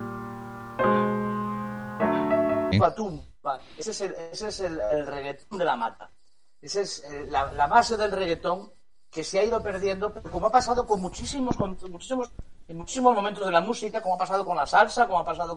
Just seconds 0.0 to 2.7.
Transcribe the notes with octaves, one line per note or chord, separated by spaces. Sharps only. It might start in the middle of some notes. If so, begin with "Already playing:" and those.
Already playing: A#2 G3
B2 G#3 C5
D3 F#3 A3 E5
E5
E5